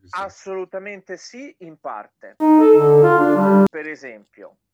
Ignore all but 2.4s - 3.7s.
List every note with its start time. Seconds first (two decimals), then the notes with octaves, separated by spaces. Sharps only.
2.41 D#4
2.60 A4
2.76 D3
3.03 F4
3.19 D4
3.36 G3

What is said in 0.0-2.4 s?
Assolutamente sì, in parte.